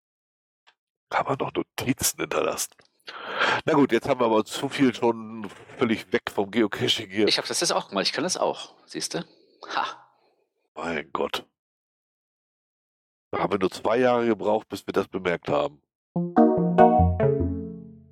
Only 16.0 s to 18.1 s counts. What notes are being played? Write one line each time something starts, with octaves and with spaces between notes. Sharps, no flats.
F3
A#3 D#4 F#4
F3
A#3 D#4 F#4
F2
C#3 A3
F2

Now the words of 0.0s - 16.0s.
Kann man noch Notizen hinterlassen. Na gut, jetzt haben wir aber zu viel schon völlig weg vom Geocaching hier. Ich habe das jetzt auch gemacht, ich kann das auch, siehst du? Ha. Mein Gott. Da haben wir nur zwei Jahre gebraucht, bis wir das bemerkt haben.